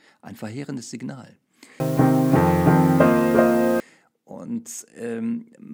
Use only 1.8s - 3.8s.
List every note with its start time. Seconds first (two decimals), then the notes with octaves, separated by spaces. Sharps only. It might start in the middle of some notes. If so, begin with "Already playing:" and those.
Already playing: C3 D#3 C4
1.97 C3 D#3 C4
2.32 F2 D#3 C4
2.66 F2 D#3 C4
3.00 A#3 F4 C5 D#5
3.35 A#3 F4 C5 D#5